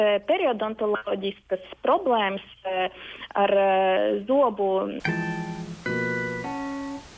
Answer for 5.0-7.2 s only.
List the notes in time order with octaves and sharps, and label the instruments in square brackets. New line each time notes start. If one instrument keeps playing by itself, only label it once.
[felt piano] E3 F3 G#3 [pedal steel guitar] G5 A5
[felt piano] B2 F3 A#3 [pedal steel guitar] B4
[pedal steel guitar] C#4 [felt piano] F#5 A5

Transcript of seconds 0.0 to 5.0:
eh, periodontoloģiskas problēmas eh, ar zobu